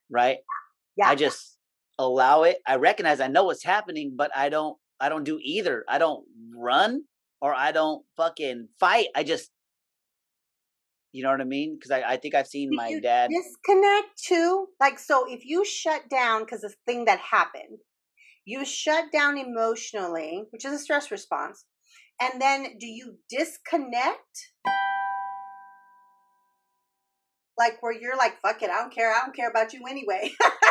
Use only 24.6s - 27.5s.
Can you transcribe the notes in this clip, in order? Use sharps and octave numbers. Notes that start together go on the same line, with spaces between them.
G5 B5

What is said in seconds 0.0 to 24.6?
right? Yeah. I just allow it. I recognize I know what's happening, but I don't I don't do either. I don't run or I don't fucking fight. I just you know what I mean? Because I, I think I've seen my dad disconnect too. Like so, if you shut down because the thing that happened, you shut down emotionally, which is a stress response, and then do you disconnect?